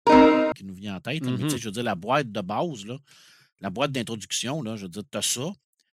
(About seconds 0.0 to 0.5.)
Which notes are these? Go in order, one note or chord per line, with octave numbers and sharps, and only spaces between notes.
C4 D#4 A#4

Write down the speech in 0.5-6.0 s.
qui nous vient en tête. tu sais, je veux dire, la boîte de base, là, la boîte d'introduction, là, je veux dire, tu as ça,